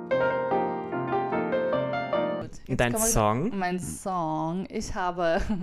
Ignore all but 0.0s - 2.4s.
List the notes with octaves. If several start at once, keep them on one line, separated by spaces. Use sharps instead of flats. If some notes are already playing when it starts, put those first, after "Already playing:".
Already playing: F3 A#3 D#4
C3 C5
A#4
C5
F3 A#3 D#4 G4
C3 F4
F4
G4
F3 A#3 D#4 A4
C5
C3 D5
F5
F3 A#3 D#4 D5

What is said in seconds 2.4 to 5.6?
gut, Und dein Song? Mein Song. Ich habe